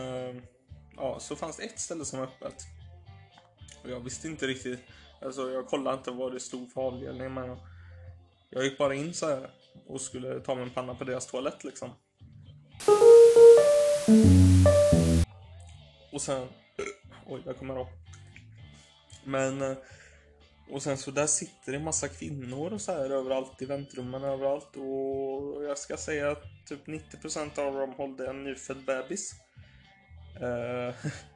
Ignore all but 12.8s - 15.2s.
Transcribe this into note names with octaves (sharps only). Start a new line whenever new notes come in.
G#4
A#4
A#4
D5
A3
F#2
D5
E2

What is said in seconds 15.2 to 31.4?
Och sen... Oj, där kommer jag Men... Eh, och sen så där sitter det en massa kvinnor och så här överallt i väntrummen överallt och jag ska säga att typ 90% av dem hållde en nyfödd bebis. Uh,